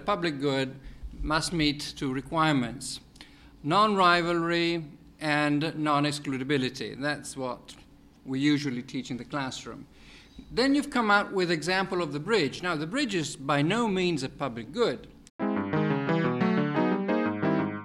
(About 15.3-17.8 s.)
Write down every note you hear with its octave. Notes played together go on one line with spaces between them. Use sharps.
G#3 C4 E4
G2
D#3 G#3
C#3
E3 G3
B2
F#3 A3
D3
F#3 B3 D#4 G#4
G3
A#3 D#4 G#4 C5
G#2
D#3 G3 C4 E4
G#2